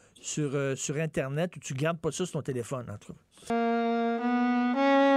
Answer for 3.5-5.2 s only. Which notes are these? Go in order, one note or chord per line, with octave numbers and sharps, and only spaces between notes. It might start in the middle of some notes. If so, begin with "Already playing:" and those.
Already playing: A#3
B3
C#4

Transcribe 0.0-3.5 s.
sur, euh, sur Internet ou tu gardes pas ça sur ton téléphone, entre